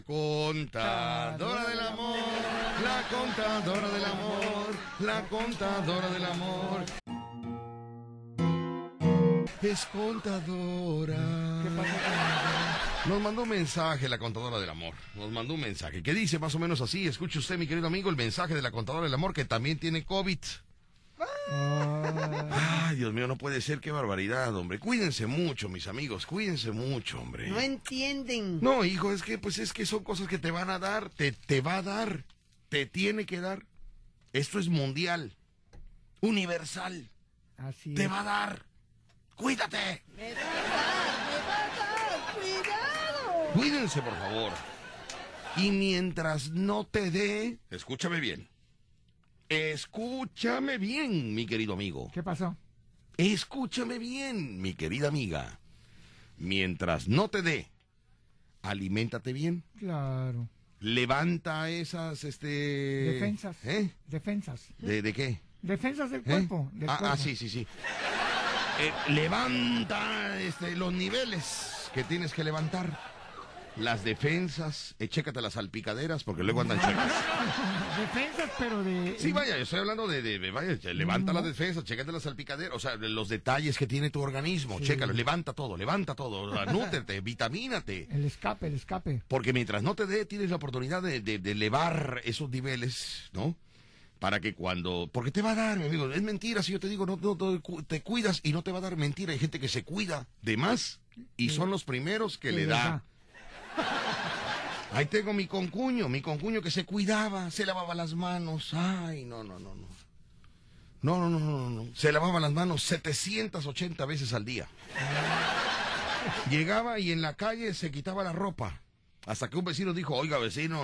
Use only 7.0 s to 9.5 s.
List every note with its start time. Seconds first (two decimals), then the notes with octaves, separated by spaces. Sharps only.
7.07 A#2 G#5 A#5
7.43 A#2
8.38 E3 C4 F4 B4 C5
9.00 D#3 F3 B3 A#4 C#5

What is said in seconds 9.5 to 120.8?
Es contadora. ¿Qué pasa con Nos mandó un mensaje la contadora del amor. Nos mandó un mensaje que dice más o menos así. Escuche usted, mi querido amigo, el mensaje de la contadora del amor que también tiene COVID. Ay, Dios mío, no puede ser. Qué barbaridad, hombre. Cuídense mucho, mis amigos. Cuídense mucho, hombre. No entienden. No, hijo, es que pues es que son cosas que te van a dar, te, te va a dar, te tiene que dar. Esto es mundial, universal, Así te es. va a dar. Cuídate. Me va a dar, me va a dar, cuidado. Cuídense, por favor. Y mientras no te dé, escúchame bien. Escúchame bien, mi querido amigo. ¿Qué pasó? Escúchame bien, mi querida amiga. Mientras no te dé, aliméntate bien. Claro. levanta esas este Defensas. ¿eh? Defensas. ¿De, de qué? Defensas del ¿Eh? cuerpo. del ah, cuerpo. ah, sí, sí, sí. Eh, levanta este, los niveles que tienes que levantar. Las defensas, eh, chécate las salpicaderas porque luego andan checas. Defensas, pero de. Sí, vaya, yo estoy hablando de, de- de- vaya, levanta las defensas, chécate las salpicaderas, o sea, de los detalles que tiene tu organismo, chécalo, levanta todo, levanta todo, nútrete, vitamínate. El escape, el escape. Porque mientras no te dé, tienes la oportunidad de, de- de elevar esos niveles, ¿no? Para que cuando... Porque te va a dar, mi amigo. Es mentira si yo te digo, no, no, no, te cuidas y no te va a dar mentira. Hay gente que se cuida de más y son los primeros que Sí, le da. Ahí tengo mi concuño, mi concuño que se cuidaba, se lavaba las manos. Ay, no, no, no, no. No, no, no, no, no. Se lavaba las manos 780 veces al día. Llegaba y en la calle se quitaba la ropa. Hasta que un vecino dijo, oiga vecino,